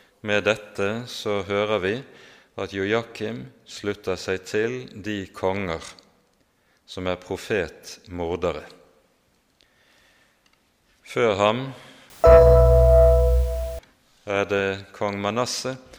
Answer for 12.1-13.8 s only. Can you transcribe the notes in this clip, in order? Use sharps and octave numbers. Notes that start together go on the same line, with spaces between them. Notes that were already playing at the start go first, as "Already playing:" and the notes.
B1 B4 E5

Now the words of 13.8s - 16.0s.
er det kong Manasseh